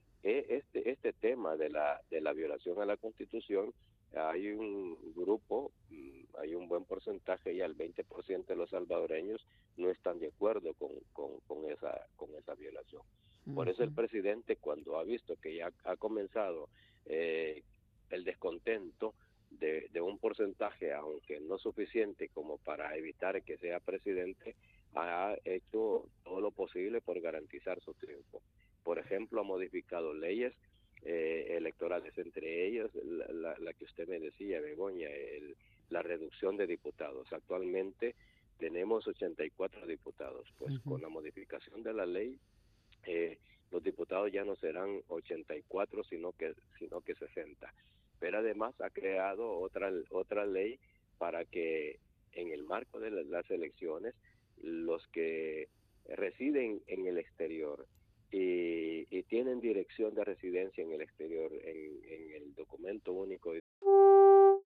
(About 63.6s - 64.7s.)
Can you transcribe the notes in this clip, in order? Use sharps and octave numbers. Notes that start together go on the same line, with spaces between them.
G4